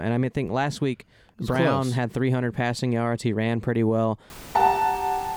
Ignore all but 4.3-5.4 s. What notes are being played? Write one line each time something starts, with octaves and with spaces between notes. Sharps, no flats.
G4 F#5 A5 A#5